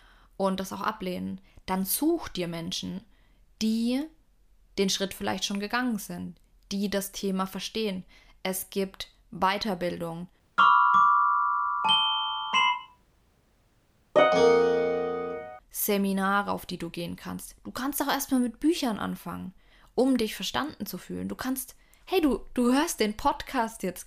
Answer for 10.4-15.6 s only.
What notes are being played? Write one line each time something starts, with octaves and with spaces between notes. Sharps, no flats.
B5 C#6 D6 E6 F6
D6
A5 G7
B5 C6 C7 E7 F#7
D#5 F#5
F2 A#3